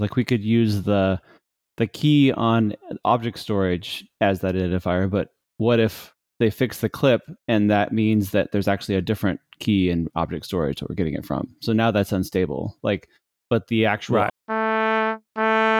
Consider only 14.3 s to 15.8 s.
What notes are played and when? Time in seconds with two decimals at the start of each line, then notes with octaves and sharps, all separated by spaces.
14.50 A3
15.38 A3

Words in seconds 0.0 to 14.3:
Like we could use the the key on object storage as that identifier, but what if they fix the clip and that means that there's actually a different key in object storage that we're getting it from. So now that's unstable. Like but the actual Right.